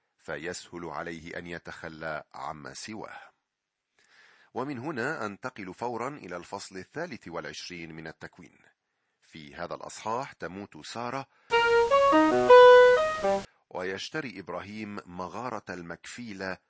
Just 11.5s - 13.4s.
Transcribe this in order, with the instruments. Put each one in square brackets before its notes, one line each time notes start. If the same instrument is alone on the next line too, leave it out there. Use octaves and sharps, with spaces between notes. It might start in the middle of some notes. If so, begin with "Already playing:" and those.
[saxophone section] A#4
C#5
D#4
B2
B4
D#5
G3